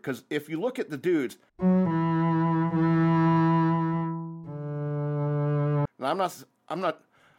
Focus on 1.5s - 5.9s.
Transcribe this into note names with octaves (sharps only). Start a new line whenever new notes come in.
F#3
E3
E3
D3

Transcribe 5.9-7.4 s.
and I'm not I'm not